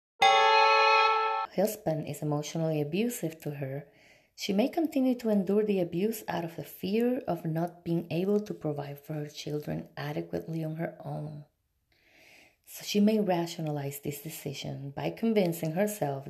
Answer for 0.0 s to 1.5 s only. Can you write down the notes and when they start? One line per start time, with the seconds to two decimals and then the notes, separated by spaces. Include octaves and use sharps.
0.22 G#4 A4 C#5 G5